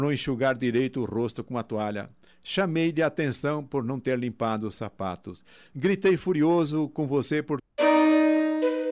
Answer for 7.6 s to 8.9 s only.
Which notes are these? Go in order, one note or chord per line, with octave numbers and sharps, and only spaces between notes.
D#4 D5
B4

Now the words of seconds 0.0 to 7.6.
não enxugar direito o rosto com a toalha. Chamei-lhe atenção por não ter limpado os sapatos. Gritei furioso com você por